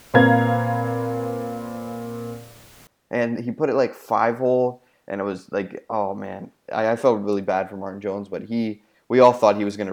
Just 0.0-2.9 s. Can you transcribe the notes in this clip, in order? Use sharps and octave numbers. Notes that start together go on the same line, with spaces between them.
A#2 C4 B4 F5 A#5 G#6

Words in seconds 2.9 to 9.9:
and he put it like five hole, and it was like, oh man, I, I felt really bad for Martin Jones, but he, we all thought he was going to